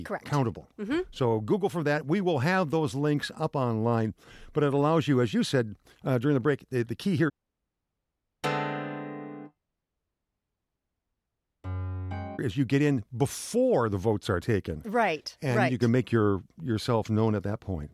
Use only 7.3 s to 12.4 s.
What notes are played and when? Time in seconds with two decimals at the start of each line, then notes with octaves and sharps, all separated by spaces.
8.44 D3 G#3 A3 B3 C4 D4
11.64 F#2
12.11 G#3 F#4 G5